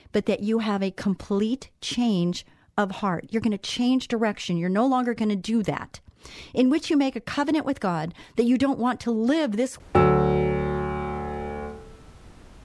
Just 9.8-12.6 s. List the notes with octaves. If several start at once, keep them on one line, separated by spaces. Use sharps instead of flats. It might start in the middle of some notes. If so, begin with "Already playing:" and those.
D2 F#3 E6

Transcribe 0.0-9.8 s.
but that you have a complete change of heart. You're going to change direction. You're no longer going to do that. In which you make a covenant with God that you don't want to live this